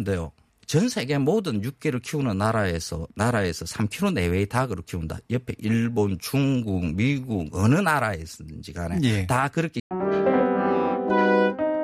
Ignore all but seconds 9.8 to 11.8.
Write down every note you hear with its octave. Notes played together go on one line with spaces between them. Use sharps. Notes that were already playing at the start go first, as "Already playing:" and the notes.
F#3
F#2 D#3 G3 A3 E4 G4
C4
B3
C4
F#2 E3 G3
G3 D#4 F#4 B4
D#4